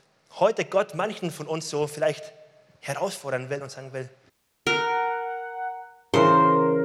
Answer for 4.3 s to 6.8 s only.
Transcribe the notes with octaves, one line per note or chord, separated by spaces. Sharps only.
A#4 F#5
C#3 E3 A#4 C5